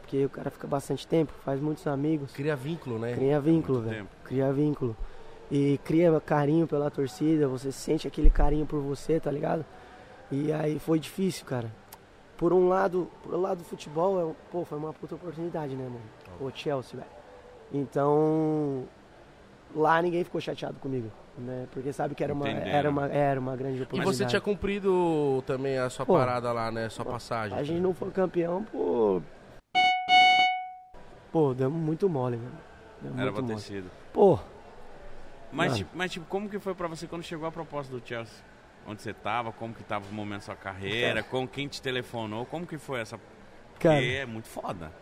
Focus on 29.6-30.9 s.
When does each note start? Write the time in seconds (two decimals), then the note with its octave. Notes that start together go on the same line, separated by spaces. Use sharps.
29.75 F#5
30.10 F#5